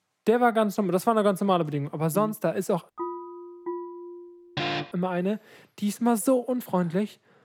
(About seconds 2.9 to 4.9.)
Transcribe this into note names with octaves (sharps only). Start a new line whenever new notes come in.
F4 D#6
F4
D3 F4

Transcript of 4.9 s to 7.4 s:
immer eine, die ist mal so unfreundlich